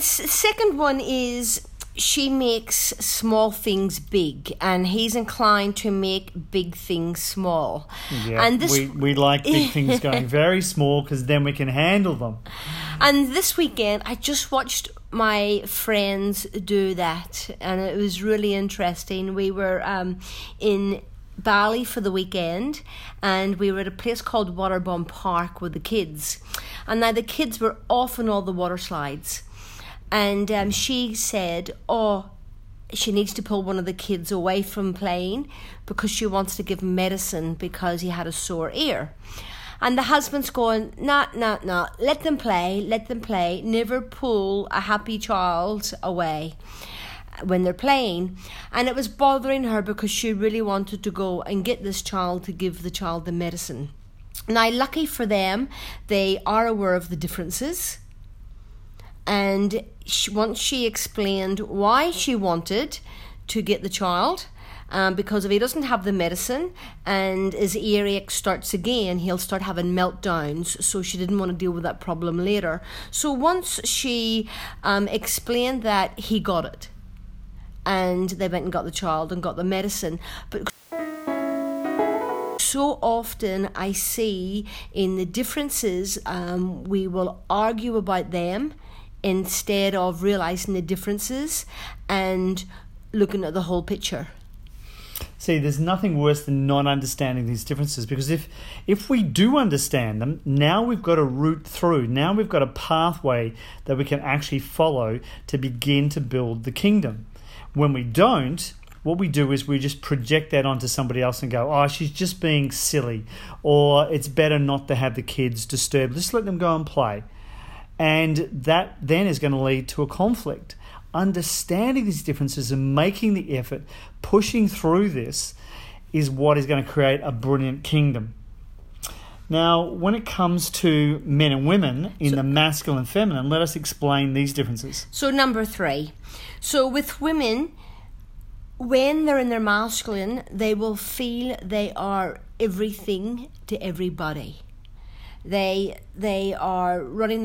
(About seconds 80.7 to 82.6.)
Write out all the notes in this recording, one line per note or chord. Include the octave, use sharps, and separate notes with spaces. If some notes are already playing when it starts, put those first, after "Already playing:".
E4
D#4
C#4 E4
D#4 F#4
E4 G#4
A4
B4
F#4 A4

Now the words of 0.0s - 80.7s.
second one is she makes small things big, and he's inclined to make big things small. Yeah, and this, we, we like big things going very small because then we can handle them. And this weekend, I just watched my friends do that, and it was really interesting. We were um, in Bali for the weekend, and we were at a place called Waterbom Park with the kids. And now the kids were off on all the water slides and um, she said, "Oh." She needs to pull one of the kids away from playing because she wants to give medicine because he had a sore ear. And the husband's going, nah, nah, nah, let them play, let them play. Never pull a happy child away when they're playing. And it was bothering her because she really wanted to go and get this child to give the child the medicine. Now, lucky for them, they are aware of the differences and she, once she explained why she wanted to get the child, um, because if he doesn't have the medicine and his earache starts again, he'll start having meltdowns. So she didn't want to deal with that problem later. So once she um, explained that, he got it. And they went and got the child and got the medicine. But